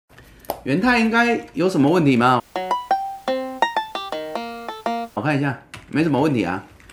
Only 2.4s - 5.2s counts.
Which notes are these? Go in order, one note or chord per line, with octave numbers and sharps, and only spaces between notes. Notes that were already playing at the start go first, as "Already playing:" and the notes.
F#3
B5
G5
C4
A#5
A5
G4
D#3
A#3
A4
A#3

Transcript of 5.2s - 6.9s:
我看一下，没什么问题啊。